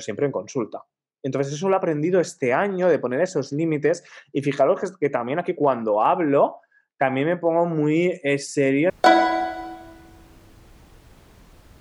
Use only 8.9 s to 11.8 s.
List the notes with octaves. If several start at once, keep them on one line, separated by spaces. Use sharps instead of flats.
E4 F#5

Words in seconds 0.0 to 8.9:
siempre en consulta. Entonces eso lo he aprendido este año de poner esos límites y fijaros que, también aquí cuando hablo, también me pongo muy eh, serio